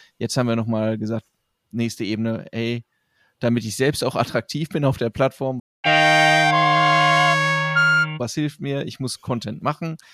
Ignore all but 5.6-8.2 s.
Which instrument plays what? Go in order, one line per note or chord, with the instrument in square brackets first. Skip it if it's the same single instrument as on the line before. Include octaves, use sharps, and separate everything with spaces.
[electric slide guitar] D#3 [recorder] D#5 [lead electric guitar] F5 [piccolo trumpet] G5
[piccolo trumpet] C#5 [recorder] C6
[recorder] F6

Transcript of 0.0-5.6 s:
Jetzt haben wir nochmal gesagt, nächste Ebene, hey, damit ich selbst auch attraktiv bin auf der Plattform.